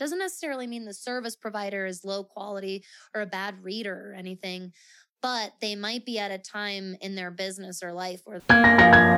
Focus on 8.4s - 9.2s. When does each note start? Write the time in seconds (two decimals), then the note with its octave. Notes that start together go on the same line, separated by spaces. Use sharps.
8.49 A#3 G#6
8.64 A#6
8.78 F3 A#6
8.93 G#6